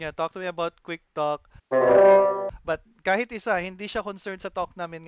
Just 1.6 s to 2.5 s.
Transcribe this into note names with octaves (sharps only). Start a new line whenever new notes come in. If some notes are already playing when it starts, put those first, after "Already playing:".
C3
B2
G3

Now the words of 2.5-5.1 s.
but kahit isa, hindi siya concerned sa talk namin